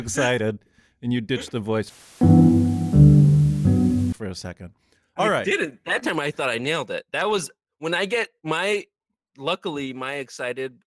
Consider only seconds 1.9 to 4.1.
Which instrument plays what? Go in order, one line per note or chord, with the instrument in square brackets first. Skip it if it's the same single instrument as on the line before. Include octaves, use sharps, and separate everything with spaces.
[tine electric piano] G2 E3 B3
D2 D3 G3
G2 F#3 B3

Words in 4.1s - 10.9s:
for a second. All I right. didn't. That time I thought I nailed it. That was when I get my. Luckily, my excited.